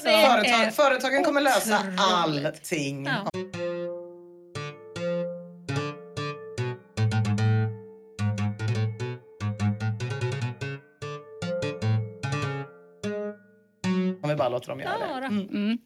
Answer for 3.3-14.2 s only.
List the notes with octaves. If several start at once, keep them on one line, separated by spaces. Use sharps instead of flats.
F#3
F3
D3
F3
C#3
D3
D3
B2
A2
A2
G#2
A2
G#2
G#2
A2
B2
A2
B2
G#2
G#2
A2
B2
C#3
B2
C#3
B2
C#3
D3
F3
D3
A2
C#3
D3
C#3
G#3
F#3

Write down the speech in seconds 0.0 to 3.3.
Företag, företagen kommer lösa allting Ja.